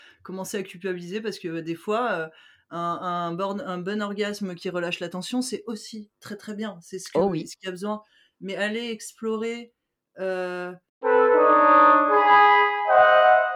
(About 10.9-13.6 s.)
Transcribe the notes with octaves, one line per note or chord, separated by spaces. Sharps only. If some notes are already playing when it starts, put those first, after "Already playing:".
C4 A4 B4
D4 D#4 C#5 D#6
G#4 B5
C5 D#5 E5 F#5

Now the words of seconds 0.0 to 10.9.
commencer à culpabiliser parce que des fois, euh, un, un, un, bon orgasme qui relâche la tension, c'est aussi très très bien. C'est ce oh qu'il ce a besoin. Mais aller explorer, euh,